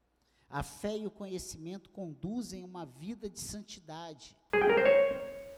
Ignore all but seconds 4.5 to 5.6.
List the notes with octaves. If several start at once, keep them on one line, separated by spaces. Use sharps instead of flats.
G#4
G5
A#4
C5
C#5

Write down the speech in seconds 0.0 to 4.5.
A fé e o conhecimento conduzem uma vida de santidade,